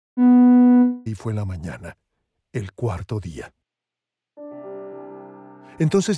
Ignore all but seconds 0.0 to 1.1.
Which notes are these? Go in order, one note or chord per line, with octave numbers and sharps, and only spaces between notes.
B3